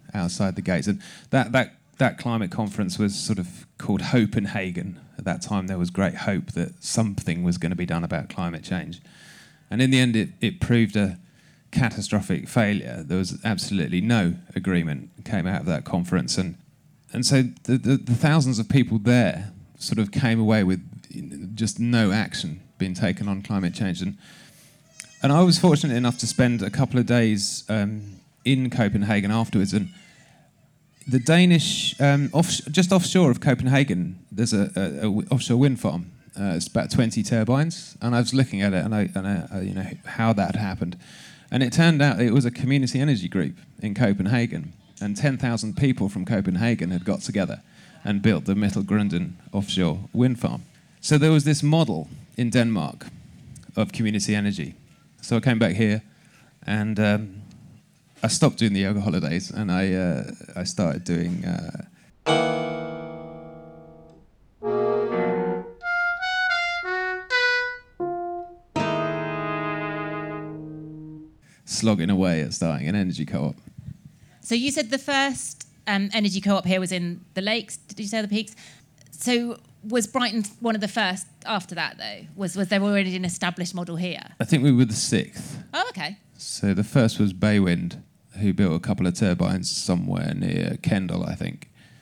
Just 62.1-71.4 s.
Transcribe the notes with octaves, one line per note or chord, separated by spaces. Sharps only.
D#3 E3 A#3 F#5
B2 A#3 G#4
F3 F#3 B3 A#4
F5
F#5
F5
F#4
B4
F4
A2 D#3 G#3 A#3 D#4 E4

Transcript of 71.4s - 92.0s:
slogging away at starting an energy co-op. So, you said the first um, energy co op here was in the lakes. Did you say the peaks? So, was Brighton one of the first after that, though? Was, was there already an established model here? I think we were the sixth. Oh, okay. So the first was Baywind, who built a couple of turbines somewhere near Kendal, I think.